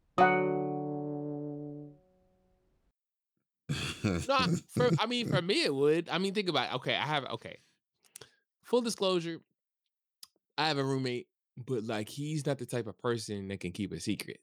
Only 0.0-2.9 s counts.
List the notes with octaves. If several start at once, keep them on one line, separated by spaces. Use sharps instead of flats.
D3 F#3 F#5 D#6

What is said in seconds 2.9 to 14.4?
No, for I mean, for me, it would. I mean, think about it. Okay, I have okay. Full disclosure, I have a roommate, but like he's not the type of person that can keep a secret.